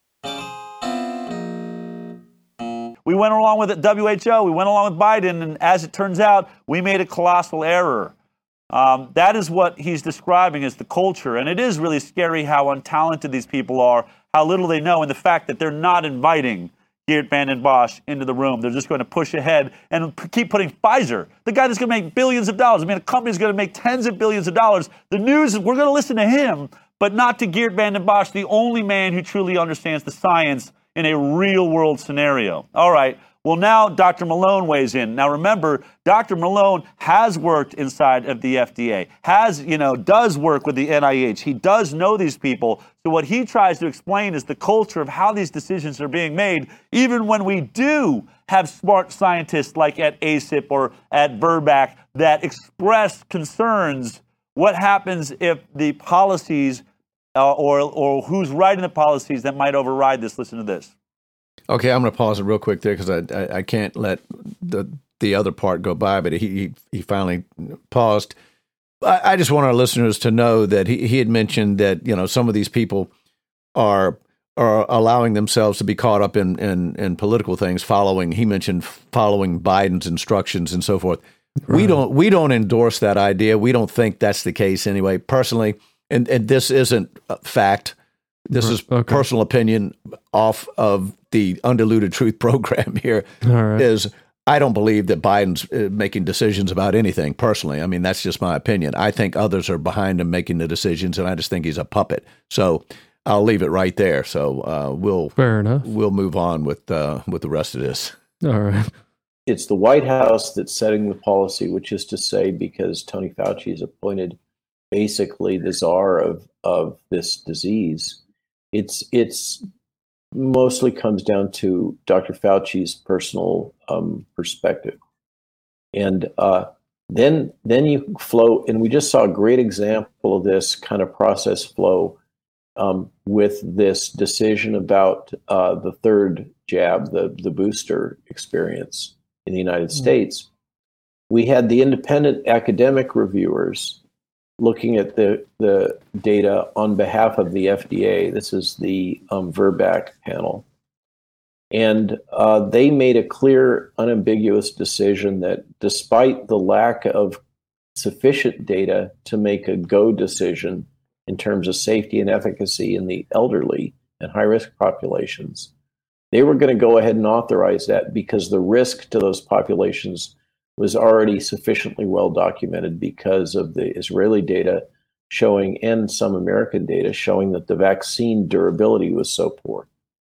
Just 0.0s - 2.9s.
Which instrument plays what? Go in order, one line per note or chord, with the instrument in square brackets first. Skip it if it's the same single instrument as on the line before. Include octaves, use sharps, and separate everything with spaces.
[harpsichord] C#3 G3 C#4 G4 D6
G#4 C5
B3 C4 D4 E4 F4
A#1 D#4
A#2